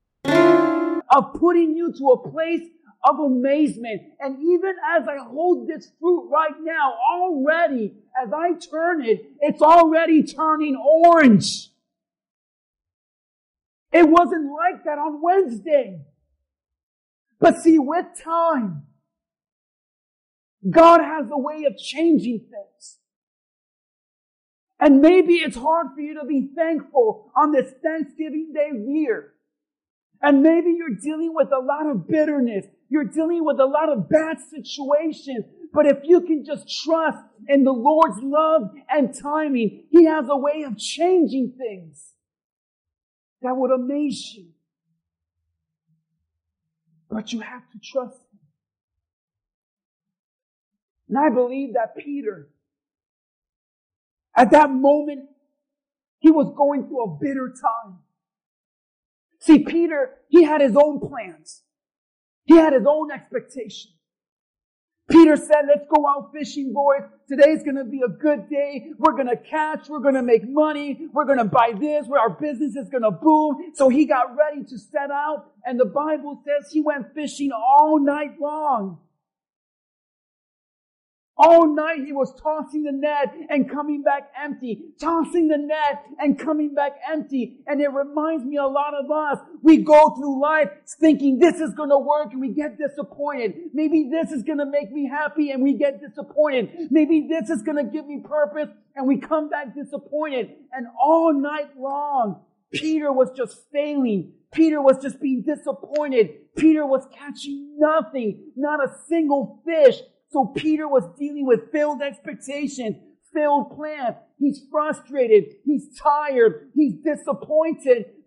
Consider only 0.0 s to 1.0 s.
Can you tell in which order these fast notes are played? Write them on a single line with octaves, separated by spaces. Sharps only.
C#4 D4 E4 F4